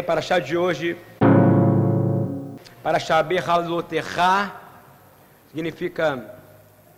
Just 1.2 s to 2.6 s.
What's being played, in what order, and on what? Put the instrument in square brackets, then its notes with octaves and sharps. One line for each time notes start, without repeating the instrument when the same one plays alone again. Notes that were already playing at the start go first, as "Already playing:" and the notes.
[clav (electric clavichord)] A2 C#3 F3 F#3